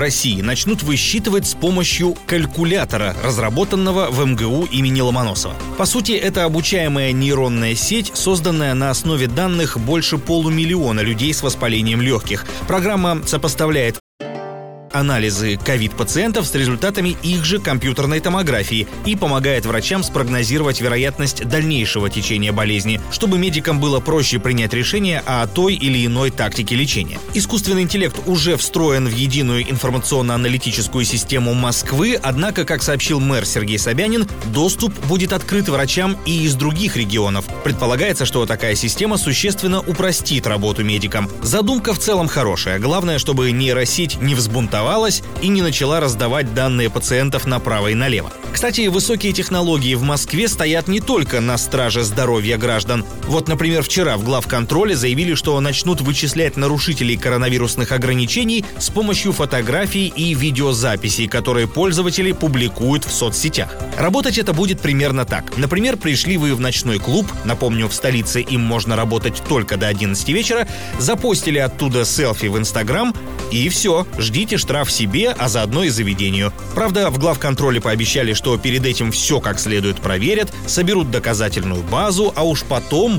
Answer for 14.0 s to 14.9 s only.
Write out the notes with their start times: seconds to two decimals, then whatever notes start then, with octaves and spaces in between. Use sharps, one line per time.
14.20 D3 G3 A#3 A4
14.35 G4